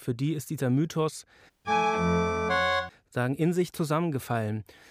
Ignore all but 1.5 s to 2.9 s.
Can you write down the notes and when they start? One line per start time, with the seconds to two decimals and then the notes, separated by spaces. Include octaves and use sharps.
1.67 A3 G#5 D6
2.00 F2
2.50 C#5 F#5 C6